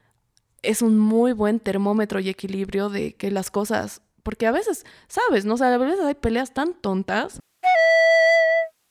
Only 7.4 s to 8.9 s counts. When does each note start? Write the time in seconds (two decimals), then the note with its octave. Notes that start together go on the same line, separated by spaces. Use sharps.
7.64 F#5
7.75 E5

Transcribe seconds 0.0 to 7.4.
es un muy buen termómetro y equilibrio de que las cosas porque a veces, ¿sabes? No o sea, a veces hay peleas tan tontas.